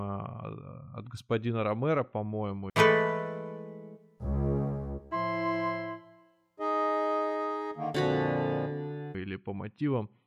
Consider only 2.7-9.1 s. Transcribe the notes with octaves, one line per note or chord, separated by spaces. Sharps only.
E3 G#3 A3 A4 B4
C#2
A2 F3 E4 C6
D#4 G#4 D#5
D3 D#3 A#3
F2 A#2 D3 F3 F#4 B5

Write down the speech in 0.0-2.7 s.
э, от господина Ромера, по-моему,